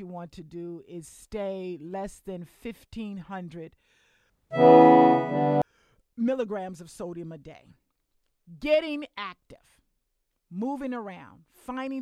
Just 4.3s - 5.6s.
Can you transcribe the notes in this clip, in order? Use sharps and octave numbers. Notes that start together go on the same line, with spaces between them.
C#3 E3 B3 E5
D3 G3 B3 D4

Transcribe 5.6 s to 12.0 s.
milligrams of sodium a day. Getting active moving around, finding